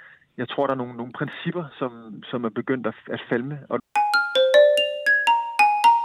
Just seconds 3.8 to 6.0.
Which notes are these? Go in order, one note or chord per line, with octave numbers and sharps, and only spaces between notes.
G#5
F6
C5
D5
F7
G#6
A#5
G#5
A#5